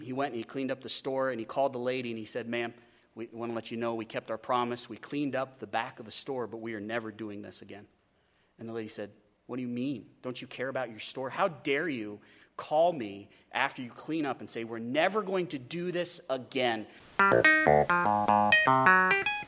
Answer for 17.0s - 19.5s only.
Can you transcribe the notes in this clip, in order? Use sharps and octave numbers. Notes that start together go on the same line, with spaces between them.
G3
A#1
D#4
D2
F3
G#2
G#2
D#5
C3
F#3
G4
G#5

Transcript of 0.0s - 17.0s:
He went and he cleaned up the store and he called the lady and he said, Ma'am, we want to let you know we kept our promise. We cleaned up the back of the store, but we are never doing this again. And the lady said, What do you mean? Don't you care about your store? How dare you call me after you clean up and say, We're never going to do this again?